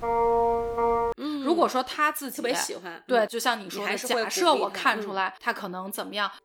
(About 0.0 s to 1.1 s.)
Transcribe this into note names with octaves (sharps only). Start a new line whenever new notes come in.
A#3
A#3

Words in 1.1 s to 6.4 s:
嗯如果说他自己特别喜欢，对，嗯就像你说的，假设我看出来他可能怎么样，